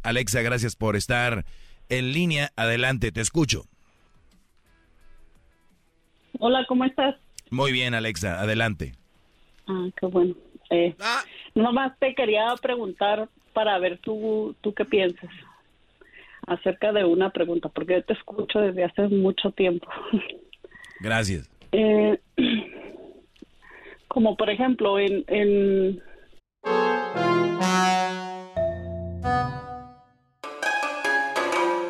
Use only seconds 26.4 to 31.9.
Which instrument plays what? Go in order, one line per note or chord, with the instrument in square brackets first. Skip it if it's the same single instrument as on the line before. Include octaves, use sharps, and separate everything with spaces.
[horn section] F#3 B3 G#4 A4 C5 C#5
B2 E3 G#3 F4
F#3
[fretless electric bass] F2 A#2 F3 [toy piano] E5
[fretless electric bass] D1 C3 D4 [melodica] B3
[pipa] D3
G5 G#5
D4
C#3 G#4 G#5
B2 F3 C#4 D4
F3 G3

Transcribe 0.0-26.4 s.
Alexa, gracias por estar en línea. Adelante, te escucho. Hola, ¿cómo estás? Muy bien, Alexa, adelante. Ah, qué bueno. Eh, Ah. Nomás te quería preguntar para ver tú, tú qué piensas acerca de una pregunta, porque yo te escucho desde hace mucho tiempo. Gracias. Eh, como por ejemplo, en, en,